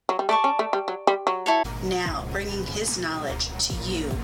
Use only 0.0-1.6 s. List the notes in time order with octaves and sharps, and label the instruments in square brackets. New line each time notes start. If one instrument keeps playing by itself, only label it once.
[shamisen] F#3
G3
[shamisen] A3 [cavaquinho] D5 A5 C#6
[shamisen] C#4
A3
G3
F#3
G3
F#3
[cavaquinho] E4 A4 C#5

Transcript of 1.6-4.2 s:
now bringing his knowledge to you